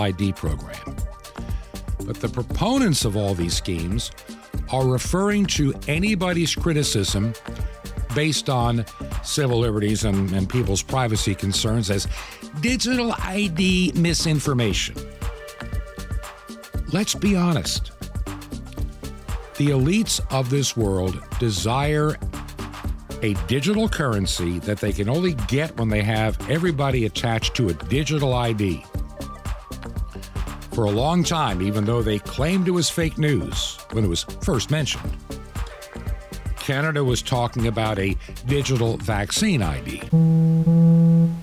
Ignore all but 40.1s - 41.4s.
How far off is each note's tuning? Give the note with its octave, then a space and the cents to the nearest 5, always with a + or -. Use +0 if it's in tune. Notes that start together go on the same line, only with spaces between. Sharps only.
E3 -25
E3 +15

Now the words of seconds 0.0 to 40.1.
ID program. But the proponents of all these schemes are referring to anybody's criticism based on civil liberties and, and people's privacy concerns as digital ID misinformation. Let's be honest. The elites of this world desire a digital currency that they can only get when they have everybody attached to a digital ID. For a long time, even though they claimed it was fake news when it was first mentioned, Canada was talking about a digital vaccine ID.